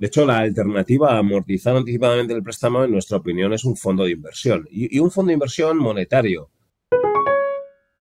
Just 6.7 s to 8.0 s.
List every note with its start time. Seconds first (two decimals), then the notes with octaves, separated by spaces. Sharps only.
6.92 B4
7.03 G#4
7.15 C#6
7.26 C#5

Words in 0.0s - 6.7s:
De hecho, la alternativa a amortizar anticipadamente el préstamo, en nuestra opinión, es un fondo de inversión. Y, un fondo de inversión monetario